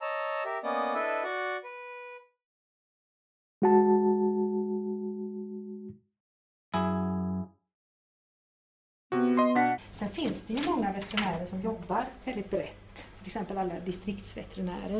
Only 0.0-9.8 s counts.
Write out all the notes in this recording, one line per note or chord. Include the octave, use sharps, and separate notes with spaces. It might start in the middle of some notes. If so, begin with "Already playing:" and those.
C#5 D#5 A5 A#5 E6
G4 A#4 E5
A#3 B3 C#4 D5 D#5 D#6
D4 E4 A4 B4 D#5 E5
F#4 D5 F#5 C#6
B4
G#3 F#4 A5
F#2 E4 G#4
C3 B3 F#4
D#5 C6
B2 D4 F#5 B6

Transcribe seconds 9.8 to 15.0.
Sen finns det ju många veterinärer som jobbar väldigt brett. Till exempel alla distriktsveterinärer.